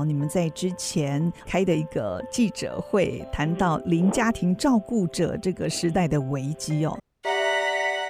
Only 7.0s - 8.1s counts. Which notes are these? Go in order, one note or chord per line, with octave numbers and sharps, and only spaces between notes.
G4 D5 E5 F#5 A#5 B6